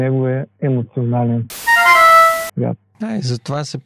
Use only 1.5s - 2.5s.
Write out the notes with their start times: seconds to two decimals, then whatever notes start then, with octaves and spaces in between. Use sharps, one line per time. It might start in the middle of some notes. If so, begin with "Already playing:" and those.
1.68 A#5
1.77 F5
1.86 C6
1.95 E5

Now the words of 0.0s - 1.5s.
неговия емоционален